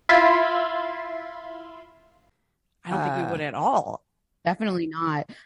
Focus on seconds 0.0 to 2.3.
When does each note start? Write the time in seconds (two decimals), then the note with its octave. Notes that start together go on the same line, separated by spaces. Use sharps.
0.09 E4 F4 E5 F5 B5 C6